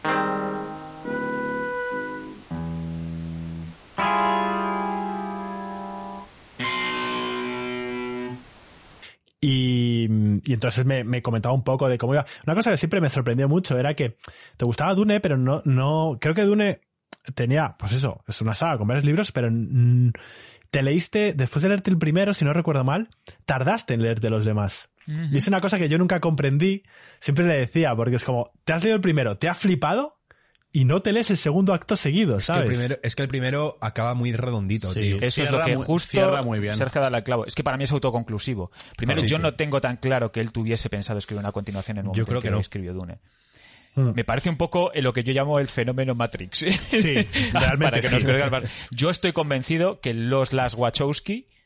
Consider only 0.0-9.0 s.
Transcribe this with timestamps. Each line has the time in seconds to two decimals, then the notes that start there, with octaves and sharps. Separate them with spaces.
0.05 G#2 D#3 G3 C4
1.04 D1 B4
1.91 G#1
2.51 E2
3.98 G3 E4 F4 G#4
6.60 B2 C6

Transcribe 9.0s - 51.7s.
Y, y entonces me, me comentaba un poco de cómo iba. Una cosa que siempre me sorprendió mucho era que te gustaba Dune, pero no, no, creo que Dune tenía, pues eso, es una saga con varios libros, pero te leíste, después de leerte el primero, si no recuerdo mal, tardaste en leerte los demás. Y es una cosa que yo nunca comprendí, siempre le decía, porque es como, te has leído el primero, te ha flipado y no te lees el segundo acto seguido, Es que, el ¿sabes? primero, es que el primero acaba muy redondito, Sí. tío. Eso es lo que muy- justo cierra muy bien. Sergio da la clavo. Es que para mí es autoconclusivo. Primero, Ah, sí, yo sí. no tengo tan claro que él tuviese pensado escribir una continuación en Yo momento creo en que, que no. escribió Dune. Mm. Me parece un poco en lo que yo llamo el fenómeno Matrix. Sí, realmente Para que sí. nos. Yo estoy convencido que los Las Wachowski,